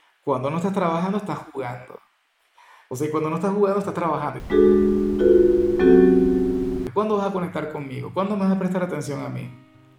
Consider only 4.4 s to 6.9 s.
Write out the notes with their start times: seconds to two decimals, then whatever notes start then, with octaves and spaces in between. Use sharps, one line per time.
4.50 G#3 D4 F#4 G#4 A4
5.19 F4 F#4 A4 B4
5.79 F#3 C4 C#4 F#4 G4 A4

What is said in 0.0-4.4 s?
cuando no estás trabajando, estás jugando. O sea, cuando no estás jugando, estás trabajando.